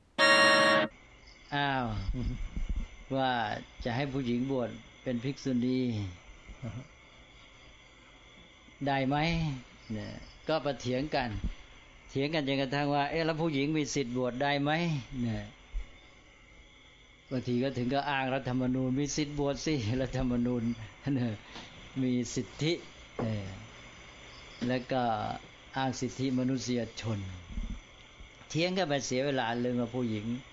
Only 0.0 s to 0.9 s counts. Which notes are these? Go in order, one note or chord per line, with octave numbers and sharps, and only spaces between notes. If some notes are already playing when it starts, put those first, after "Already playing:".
A2 D#4 C#5 F6 A#6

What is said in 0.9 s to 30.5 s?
อ้าวว่าจะให้ผู้หญิงบวชเป็นภิกษุณีได้ไหมเนี่ยก็ประเถียงกันเถียงกันจนกระทั่งว่า เอ๊ะแล้วผู้หญิงมีสิทธิ์บวชได้ไหมเนี่ยบางทีก็ถึงก็อ้างรัฐธรรมนูญ มีสิทธิ์บวชสิรัฐธรรมนูญเนี่ยมีสิทธิแล้วก็อ้างสิทธิมนุษยชนเทียงกันไปเสียเวลาเรื่องว่าผู้หญิง